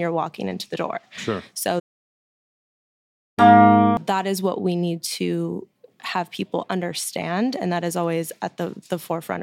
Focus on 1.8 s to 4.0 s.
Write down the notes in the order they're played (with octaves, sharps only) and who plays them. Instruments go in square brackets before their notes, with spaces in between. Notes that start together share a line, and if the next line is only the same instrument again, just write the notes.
[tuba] G#2 [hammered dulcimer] A#3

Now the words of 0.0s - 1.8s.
you're walking into the door. Sure. So